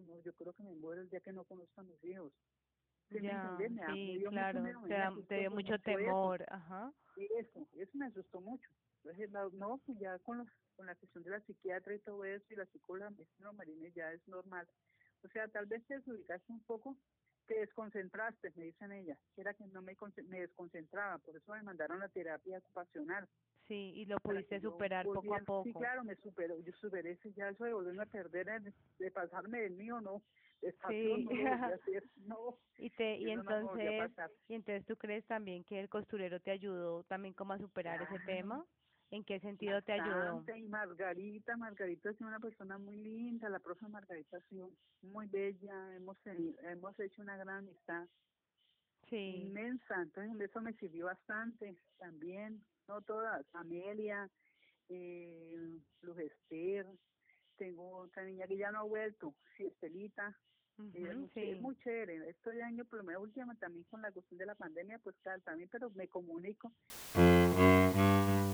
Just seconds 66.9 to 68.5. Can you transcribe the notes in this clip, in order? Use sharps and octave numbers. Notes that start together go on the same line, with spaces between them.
F2
F#2
G2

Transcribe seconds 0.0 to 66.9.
No, yo creo que me muero el día que no conozca a mis hijos. Ya, sí, claro, te, dio mucho temor, ajá. Y eso, eso me asustó mucho. Entonces, no, pues ya con, los, con la cuestión de la psiquiatra y todo eso, y la psicóloga me dice, no, Marines, ya es normal. O sea, tal vez te desubicaste un poco, te desconcentraste, me dicen ella, era que no me, me desconcentraba, por eso me mandaron la terapia ocupacional. Sí, y lo pudiste superar poco a poco. Sí, claro, me superó, yo superé ese, ya eso de volverme a perder, de, pasarme del mío, no, sí. no, y te y entonces y entonces tú crees también que el costurero te ayudó también como a superar ese tema ¿En qué sentido te ayudó? Y Margarita, Margarita ha sido una persona muy linda, la profe Margarita ha sido muy bella, hemos hemos hecho una gran amistad sí. inmensa, entonces eso me sirvió bastante también, no todas, Amelia, eh, Luz Esther, tengo otra niña que ya no ha vuelto, sí, Estelita, es, muy, chévere. Este año, por lo menos última, también con la cuestión de la pandemia, pues tal, también, pero me comunico,